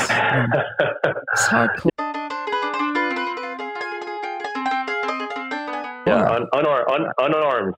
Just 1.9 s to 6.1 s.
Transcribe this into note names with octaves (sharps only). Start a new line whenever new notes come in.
D4 D#5
D4 D#5
D4 C5
G#4
B4
D4
C5
D4
F4 B4
C4
B4
C4
B4
F4
G#4 F5
F4
G#5
G#4
G#5
G#4
F4 G5
G#4 G#5
C4
G5
C4
G#4 F5
C4
D#5
G#4
F5
C4
D4 G5
B3
G#5
B3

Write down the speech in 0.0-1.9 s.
it's hardcore.